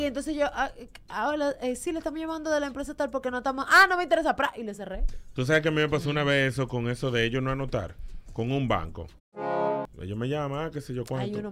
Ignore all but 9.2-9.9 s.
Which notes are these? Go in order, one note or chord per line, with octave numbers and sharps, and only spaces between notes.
C#3 F3 G#3